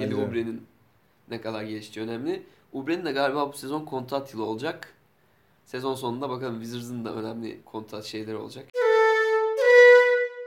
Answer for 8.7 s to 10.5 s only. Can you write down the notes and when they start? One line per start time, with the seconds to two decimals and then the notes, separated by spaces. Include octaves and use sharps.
8.75 B4
8.82 A4
9.57 C#5
9.62 B4